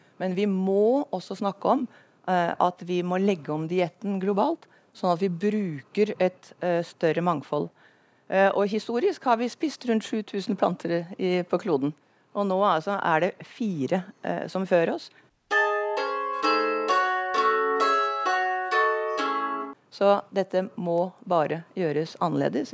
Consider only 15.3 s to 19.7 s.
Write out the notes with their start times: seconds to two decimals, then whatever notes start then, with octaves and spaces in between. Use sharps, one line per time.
15.51 G#4 D#5 A5
15.97 C#4 G#4 C5
16.43 A3 D#4 G#4 C5
16.88 F#4 C#5 F#5
17.34 A3 C#4 F#4
17.80 G#4 C#5 E5
18.25 F#4 C#5 F#5
18.71 F#4 A4 D#5
19.18 A3 C#4 E4 G#4